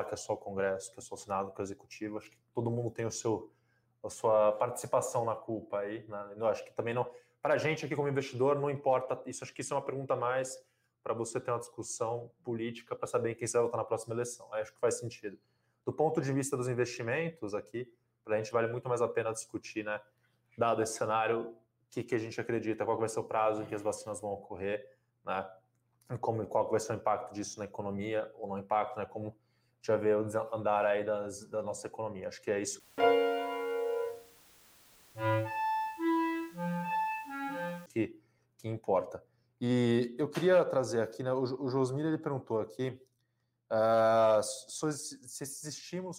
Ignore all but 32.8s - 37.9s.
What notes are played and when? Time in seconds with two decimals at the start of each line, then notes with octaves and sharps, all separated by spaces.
32.98 C#4 A#4 B4 F5
35.16 A2
35.45 A5
35.99 E4
36.54 F3
36.84 A5
37.27 C#4
37.49 F3